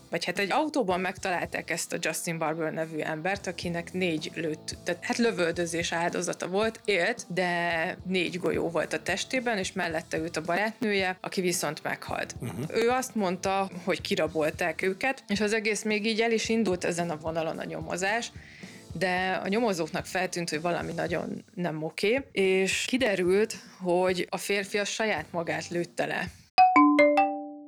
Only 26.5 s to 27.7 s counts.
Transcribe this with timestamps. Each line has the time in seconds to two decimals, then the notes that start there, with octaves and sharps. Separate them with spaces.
26.58 F#5
26.76 D4
26.99 D5
27.17 G5